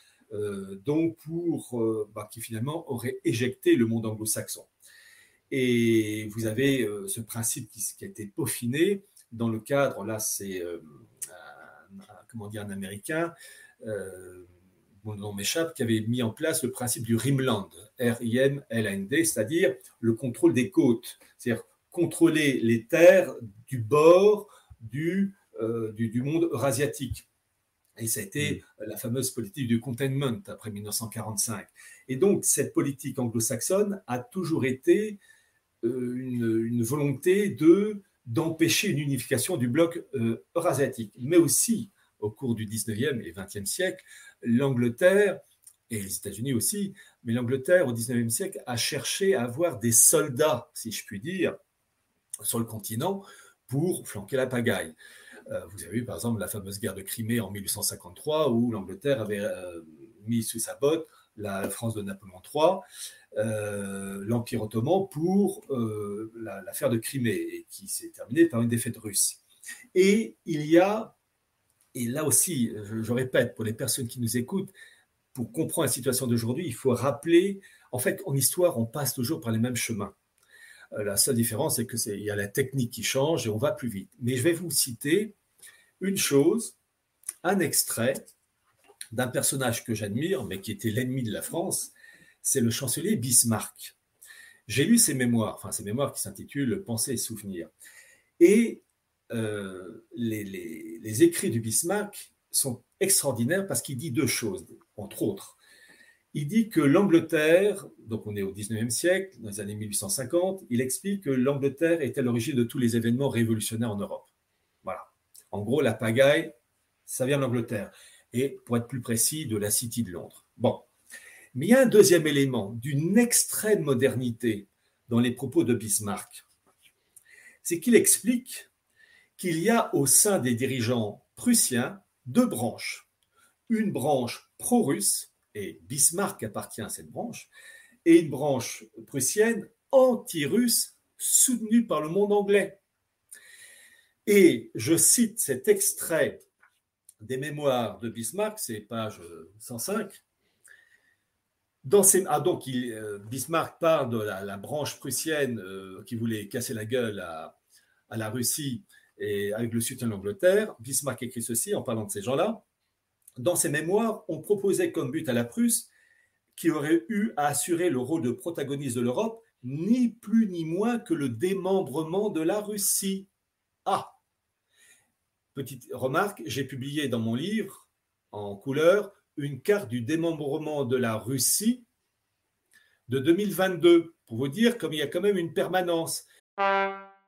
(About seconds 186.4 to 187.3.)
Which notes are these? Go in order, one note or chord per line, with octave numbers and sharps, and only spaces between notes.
G3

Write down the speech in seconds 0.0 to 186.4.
euh, donc pour euh, bah, qui finalement aurait éjecté le monde anglo-saxon. Et vous avez ce principe qui, a été peaufiné dans le cadre, là c'est comment dire, un Américain, mon nom m'échappe, qui avait mis en place le principe du Rimland, R-I-M-L-A-N-D, c'est-à-dire le contrôle des côtes, c'est-à-dire contrôler les terres du bord du, du, monde eurasiatique. Et ça a été la fameuse politique du containment après 1945. Et donc, cette politique anglo-saxonne a toujours été euh, une, volonté de d'empêcher une unification du bloc euh, eurasiatique. Mais aussi, au cours du 19e et 20e siècle, l'Angleterre, et les États-Unis aussi, mais l'Angleterre au 19e siècle a cherché à avoir des soldats, si je puis dire, sur le continent pour flanquer la pagaille. Euh, vous avez vu par exemple la fameuse guerre de Crimée en 1853 où l'Angleterre avait euh, mis sous sa botte la France de Napoléon III, euh, l'Empire ottoman pour l'affaire de Crimée qui s'est terminée par une défaite russe. Et il y a, et là aussi, je, répète pour les personnes qui nous écoutent, pour comprendre la situation d'aujourd'hui, il faut rappeler, en fait, en histoire, on passe toujours par les mêmes chemins. La seule différence, c'est qu'il y a la technique qui change et on va plus vite. Mais je vais vous citer une chose, un extrait d'un personnage que j'admire, mais qui était l'ennemi de la France, c'est le chancelier Bismarck. J'ai lu ses mémoires, enfin ses mémoires qui s'intitulent Pensées et souvenirs. Et euh, les, écrits du Bismarck sont extraordinaires parce qu'il dit deux choses, entre autres. Il dit que l'Angleterre, donc on est au 19e siècle, dans les années 1850, il explique que l'Angleterre était à l'origine de tous les événements révolutionnaires en Europe. En gros, la pagaille, ça vient d'Angleterre. Et pour être plus précis, de la City de Londres. Bon. Mais il y a un deuxième élément d'une extrême modernité dans les propos de Bismarck. C'est qu'il explique qu'il y a au sein des dirigeants prussiens deux branches. Une branche pro-russe, et Bismarck appartient à cette branche, et une branche prussienne anti-russe soutenue par le monde anglais. Et je cite cet extrait des mémoires de Bismarck, c'est page 105. Dans ah donc euh, Bismarck parle de la, branche prussienne euh, qui voulait casser la gueule à, la Russie et avec le soutien de l'Angleterre. Bismarck écrit ceci en parlant de ces gens-là. Dans ses mémoires, on proposait comme but à la Prusse qui aurait eu à assurer le rôle de protagoniste de l'Europe, ni plus ni moins que le démembrement de la Russie. Ah Petite remarque, j'ai publié dans mon livre, en couleur, une carte du démembrement de la Russie de 2022, pour vous dire comme il y a quand même une permanence.